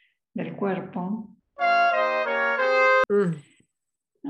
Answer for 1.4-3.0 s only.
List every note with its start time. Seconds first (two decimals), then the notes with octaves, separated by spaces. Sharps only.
1.59 G#3 C4 F4 C#5 F5
1.92 A#3 D#4 G4 C5 D#5
2.25 A#3 C#4 G4 A#4 C#5
2.58 C4 G4 G#4 C5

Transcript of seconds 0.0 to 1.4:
del cuerpo.